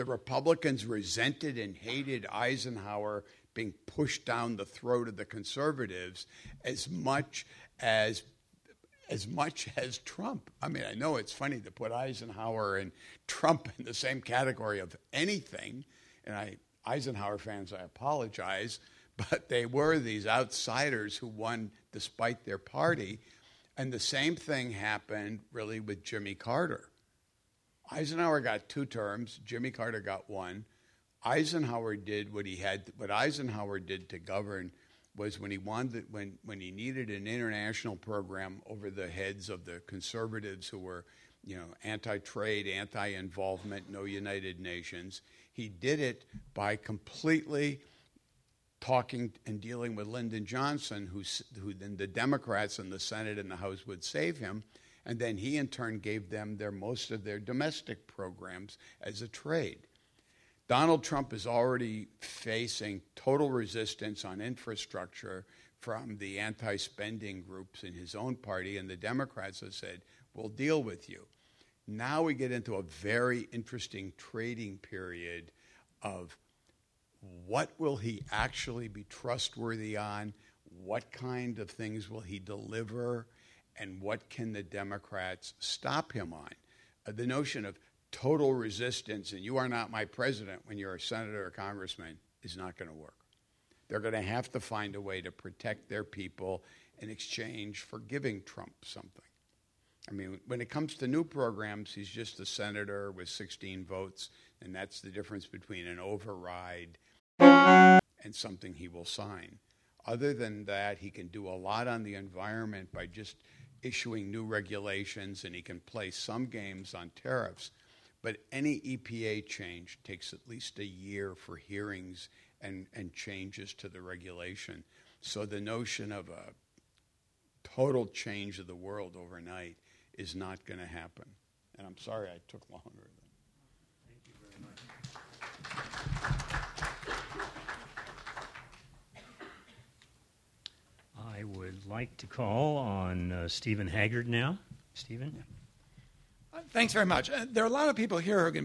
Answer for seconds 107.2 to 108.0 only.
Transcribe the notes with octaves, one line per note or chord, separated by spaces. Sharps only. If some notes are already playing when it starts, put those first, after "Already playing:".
F3 C#4
F#3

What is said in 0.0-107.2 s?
Republicans resented and hated Eisenhower being pushed down the throat of the conservatives as much as as much as Trump. I mean, I know it's funny to put Eisenhower and Trump in the same category of anything, and I Eisenhower fans, I apologize, but they were these outsiders who won despite their party. And the same thing happened really with Jimmy Carter. Eisenhower got two terms, Jimmy Carter got one. Eisenhower did what he had what Eisenhower did to govern was when he wanted when when he needed an international program over the heads of the conservatives who were you know anti-trade, anti-involvement, no United Nations. He did it by completely talking and dealing with Lyndon Johnson, who, who then the Democrats in the Senate and the House would save him, and then he in turn gave them their most of their domestic programs as a trade. Donald Trump is already facing total resistance on infrastructure from the anti spending groups in his own party, and the Democrats have said, We'll deal with you. Now we get into a very interesting trading period of what will he actually be trustworthy on? What kind of things will he deliver? And what can the Democrats stop him on? Uh, the notion of total resistance and you are not my president when you're a senator or congressman is not going to work. They're going to have to find a way to protect their people in exchange for giving Trump something. I mean, when it comes to new programs, he's just a senator with 16 votes, and that's the difference between an override